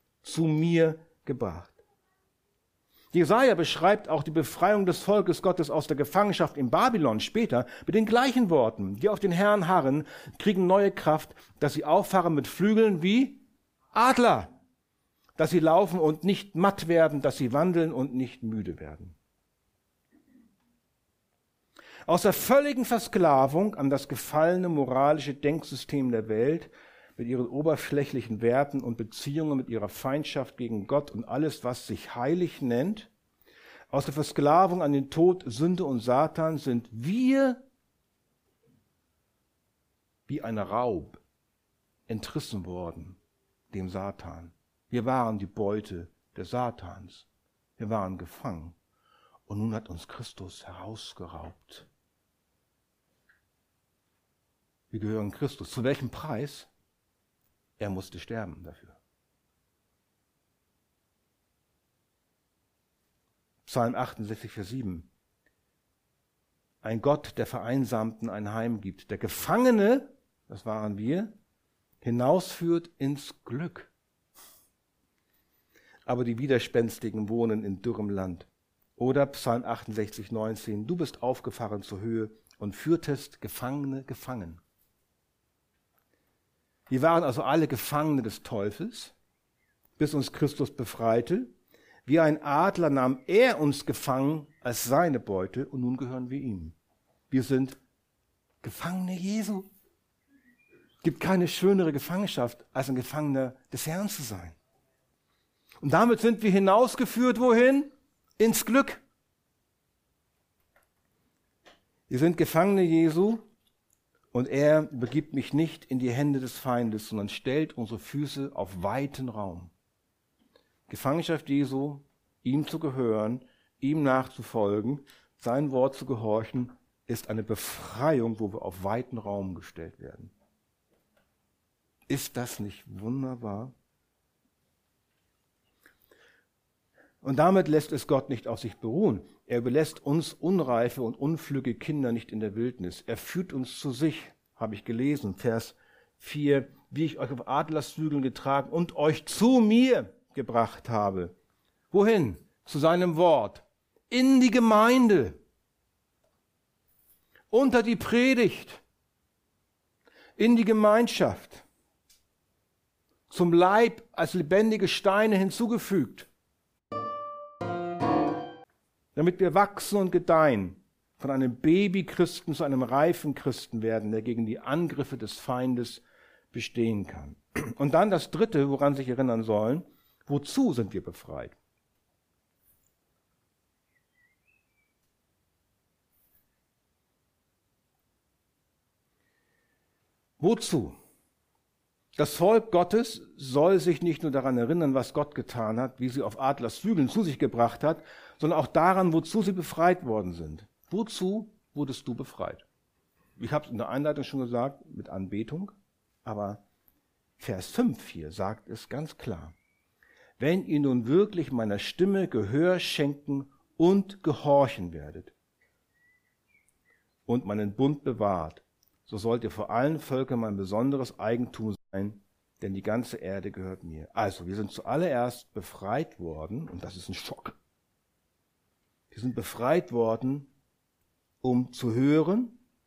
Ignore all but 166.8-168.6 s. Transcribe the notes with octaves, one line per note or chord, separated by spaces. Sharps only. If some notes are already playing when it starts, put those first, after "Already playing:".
D5
F3
D#2 D3 E3 F4 C#5
G5